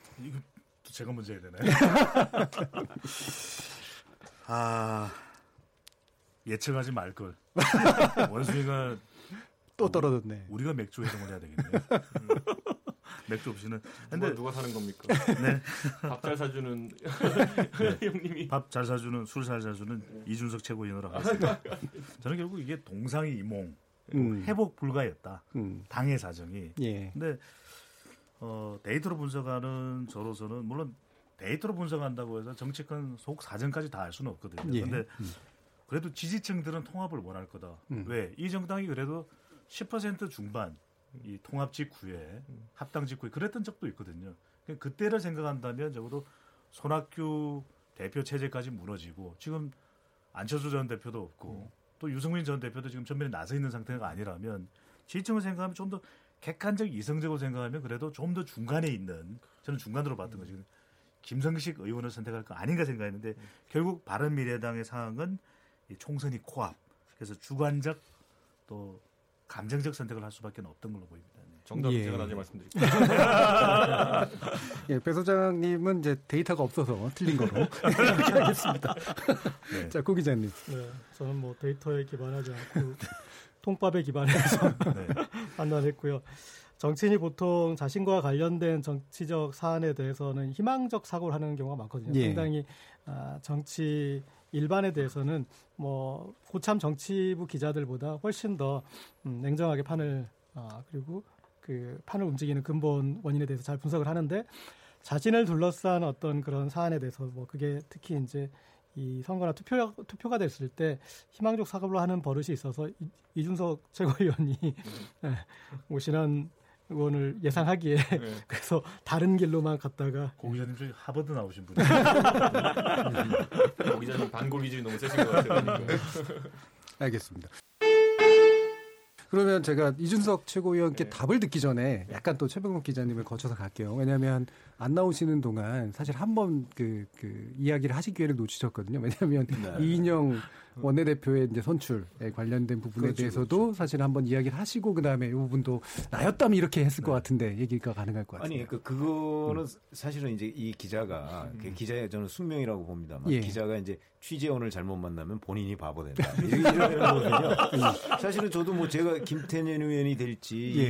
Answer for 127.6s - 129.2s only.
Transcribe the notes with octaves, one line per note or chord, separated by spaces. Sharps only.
A4
A4